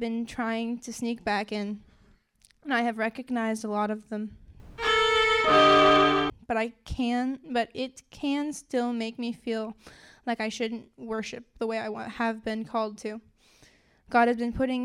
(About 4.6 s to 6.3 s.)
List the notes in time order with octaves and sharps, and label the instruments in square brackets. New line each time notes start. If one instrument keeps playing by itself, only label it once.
[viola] A4 A#4
[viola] D3 G4 [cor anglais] D#5